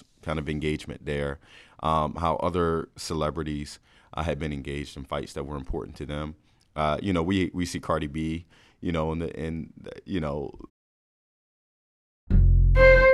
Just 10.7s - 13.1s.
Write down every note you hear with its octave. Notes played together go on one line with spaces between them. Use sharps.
F1
C5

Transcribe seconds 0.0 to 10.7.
right. kind of engagement there. Um, how other celebrities uh, had been engaged in fights that were important to them. Uh, you know, we we see Cardi B, you know, in the in the, you know